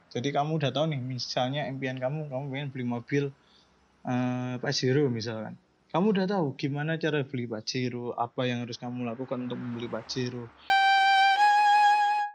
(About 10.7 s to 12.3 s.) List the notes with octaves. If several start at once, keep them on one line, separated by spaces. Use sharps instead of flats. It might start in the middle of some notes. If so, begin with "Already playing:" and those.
Already playing: G5
G#5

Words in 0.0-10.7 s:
Jadi kamu udah tahu nih misalnya impian kamu kamu pengen beli mobil uh, Pajero misalkan. Kamu udah tahu gimana cara beli Pajero apa yang harus kamu lakukan untuk membeli Pajero